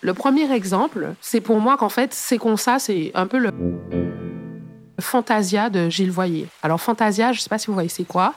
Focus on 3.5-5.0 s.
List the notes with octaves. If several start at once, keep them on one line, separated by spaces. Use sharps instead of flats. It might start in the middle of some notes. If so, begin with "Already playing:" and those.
Already playing: C3 E3 A3
F2
F2 C3 E3 A3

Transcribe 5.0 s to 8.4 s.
Fantasia de Gilles Voyer. Alors, Fantasia, je sais pas si vous voyez c'est quoi.